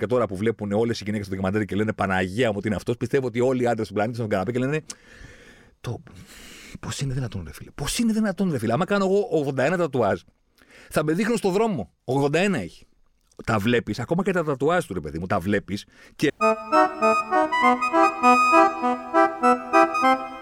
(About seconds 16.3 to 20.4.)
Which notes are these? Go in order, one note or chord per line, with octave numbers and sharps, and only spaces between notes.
A3 D#6
D#4 F#4 E6
A3 D#6
D#4 F#4
B5
B3 C6
D#6
E4 G4
D#6
B3 D#6
E4 G4
B3
E4 G4
B3 E6
E4 G4 D#6
D#6
C4 C6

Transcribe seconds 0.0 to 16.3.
και τώρα που βλέπουν όλες οι γυναίκες στο ντοκιμαντέρ και λένε Παναγία μου ότι είναι αυτός, πιστεύω ότι όλοι οι άντρες του πλανήτη στον καναπέ και λένε. Το... Πώς είναι δυνατόν, ρε φίλε. Πώς είναι δυνατόν, ρε φίλε. Άμα κάνω εγώ 81 τατουάζ, θα με δείχνουν στο δρόμο. 81 έχει. Τα βλέπεις, ακόμα και τα τατουάζ του, ρε παιδί μου, τα βλέπεις και